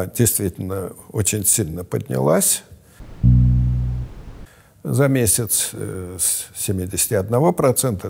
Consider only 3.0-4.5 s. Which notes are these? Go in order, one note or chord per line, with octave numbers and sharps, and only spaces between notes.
B1